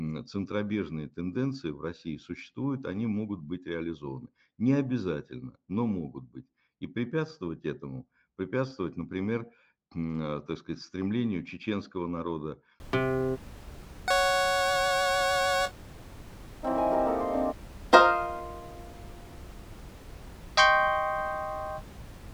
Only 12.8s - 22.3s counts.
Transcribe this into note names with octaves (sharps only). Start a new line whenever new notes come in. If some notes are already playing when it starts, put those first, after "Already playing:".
C3
C#5 F#5
E3 F#3 C4 D#4
A#4 G#5
G4 A#4 E5
A#3 D#4 A4
C6
C4 D4
F4 A#4 C5 D#5 F5
D#5 G5 C6 C#6 G6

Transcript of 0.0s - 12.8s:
центробежные тенденции в России существуют, они могут быть реализованы. Не обязательно, но могут быть. И препятствовать этому, препятствовать, например, э, так сказать, стремлению чеченского народа